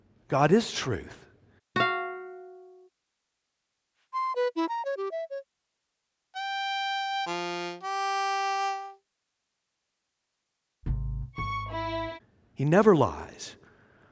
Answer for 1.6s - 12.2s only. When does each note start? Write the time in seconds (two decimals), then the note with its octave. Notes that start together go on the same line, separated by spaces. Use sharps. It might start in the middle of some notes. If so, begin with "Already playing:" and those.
1.76 F#4 F5
4.13 C6
4.36 B4
4.56 E4
4.69 A#5
4.85 C#5
4.97 G4
5.11 E5
5.30 C#5
6.36 G5
7.26 F3
7.83 G4
10.86 G#1 C3
11.38 G#1 C#6
11.72 E4